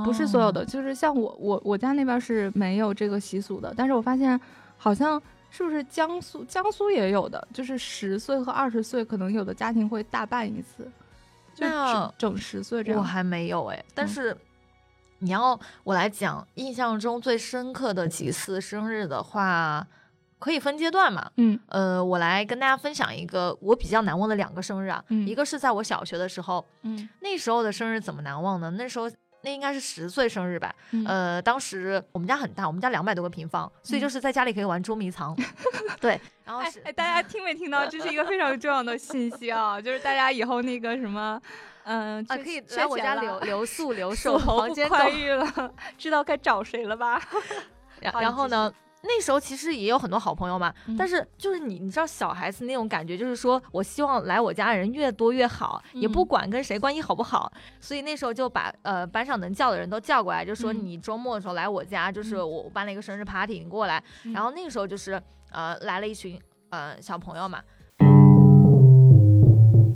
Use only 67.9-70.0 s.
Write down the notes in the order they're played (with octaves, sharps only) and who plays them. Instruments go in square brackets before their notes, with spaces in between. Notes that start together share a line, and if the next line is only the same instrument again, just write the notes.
[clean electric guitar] G2 [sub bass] C#3
[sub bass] C#3
C#3
C3
G#2
A#2
A2
A2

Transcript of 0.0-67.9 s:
不是所有的。就是像我我我家那边是没有这个习俗的，但是我发现好像是不是江苏江苏也有的，就是十岁和二十岁可能有的家庭会大办一次，就整十岁这样。我还没有哎，但是你要我来讲，印象中最深刻的几次生日的话。可以分阶段嘛？嗯，呃，我来跟大家分享一个我比较难忘的两个生日啊。嗯，一个是在我小学的时候，嗯，那时候的生日怎么难忘呢？那时候那应该是十岁生日吧。呃，当时我们家很大，我们家两百多个平方，所以就是在家里可以玩捉迷藏。对，然后是哎，大家听没听到？这是一个非常重要的信息啊，就是大家以后那个什么，嗯啊，可以来我家留留宿留 守，房间宽裕了，知道该找谁了吧？然后呢？那时候其实也有很多好朋友嘛，但是就是你，你知道小孩子那种感觉，就是说我希望来我家的人越多越好，也不管跟谁关系好不好，所以那时候就把呃班上能叫的人都叫过来，就说你周末的时候来我家，就是我办了一个生日 party，你过来。然后那个时候就是呃来了一群呃小朋友嘛，